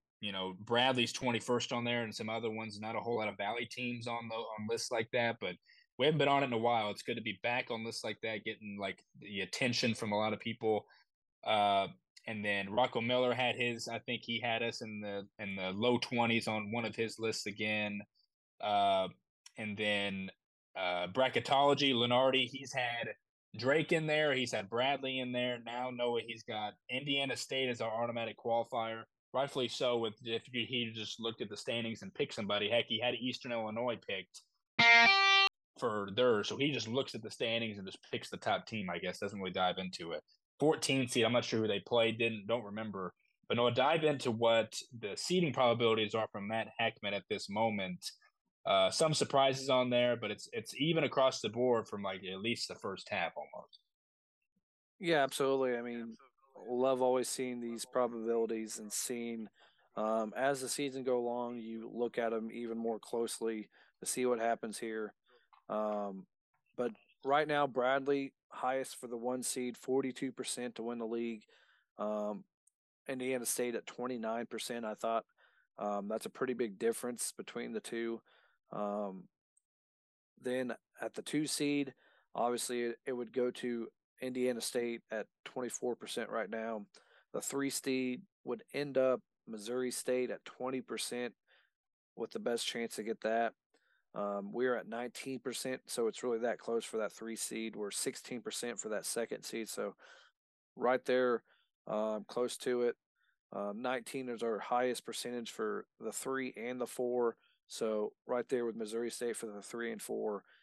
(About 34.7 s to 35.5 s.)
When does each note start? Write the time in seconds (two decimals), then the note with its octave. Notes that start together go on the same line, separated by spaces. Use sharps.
34.79 A#3
35.06 G4